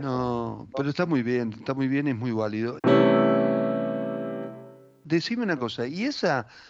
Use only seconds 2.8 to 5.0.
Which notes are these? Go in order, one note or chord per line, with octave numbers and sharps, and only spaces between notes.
C3 E3 G3 A3 C#4 E4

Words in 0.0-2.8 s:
No, pero está muy bien, está muy bien, es muy válido.